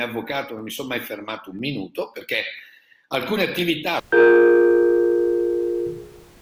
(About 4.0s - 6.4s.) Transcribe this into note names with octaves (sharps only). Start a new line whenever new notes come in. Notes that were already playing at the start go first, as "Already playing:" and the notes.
F4 G#4 A#4 G6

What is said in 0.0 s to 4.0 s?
avvocato, non mi sono mai fermato un minuto, perché alcune attività